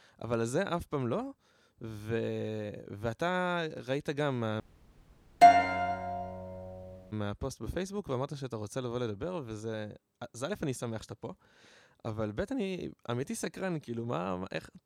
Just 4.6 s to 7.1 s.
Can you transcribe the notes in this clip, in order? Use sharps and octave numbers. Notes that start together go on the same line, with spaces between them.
F#2 F5